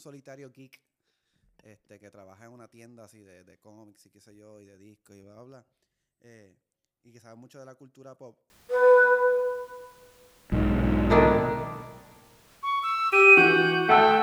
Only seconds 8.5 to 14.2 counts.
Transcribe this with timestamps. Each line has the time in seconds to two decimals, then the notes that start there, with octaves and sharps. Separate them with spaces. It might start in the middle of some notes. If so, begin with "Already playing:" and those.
8.70 B4
10.52 B1 G#2
11.10 D#3 D4 E4
12.63 C#6
12.83 E6
13.13 G4 D#7
13.37 E3 F#4 G6
13.89 A3 F#5 G5 A5 E6